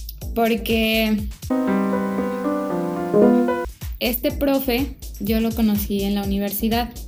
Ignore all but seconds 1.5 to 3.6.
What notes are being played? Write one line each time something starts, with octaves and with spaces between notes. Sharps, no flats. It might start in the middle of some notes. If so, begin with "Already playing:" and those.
Already playing: B3 C4 D#4
G3
B4
B3
D4
F3
F4
G#3
B3 F4
B4